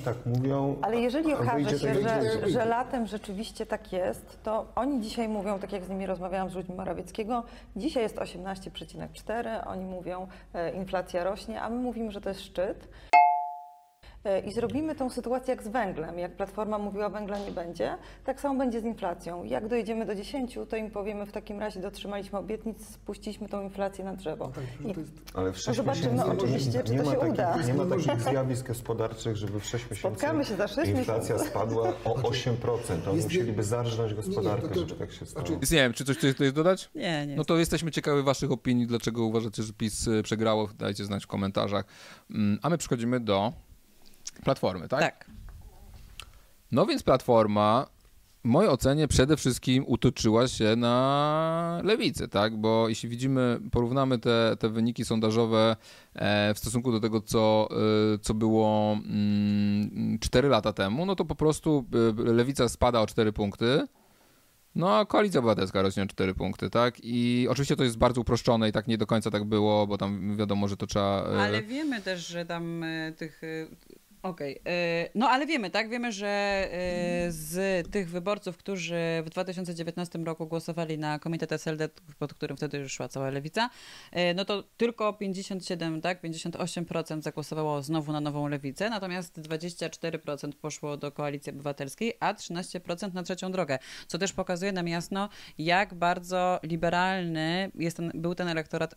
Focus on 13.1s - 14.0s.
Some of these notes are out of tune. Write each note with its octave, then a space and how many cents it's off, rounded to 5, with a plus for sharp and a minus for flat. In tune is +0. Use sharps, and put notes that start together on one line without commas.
F5 +35 A5 -30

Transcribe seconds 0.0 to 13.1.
tak mówią. Ale jeżeli okaże się, że, że latem rzeczywiście tak jest, to oni dzisiaj mówią, tak jak z nimi rozmawiałam z ludźmi Morawieckiego, dzisiaj jest 18,4, oni mówią, e, inflacja rośnie, a my mówimy, że to jest szczyt.